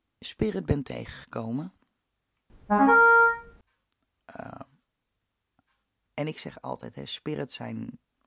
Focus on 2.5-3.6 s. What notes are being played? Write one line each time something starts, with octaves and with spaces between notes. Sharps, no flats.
G#3
C#4
A#4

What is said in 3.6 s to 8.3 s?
Uh, en ik zeg altijd, hè, spirits zijn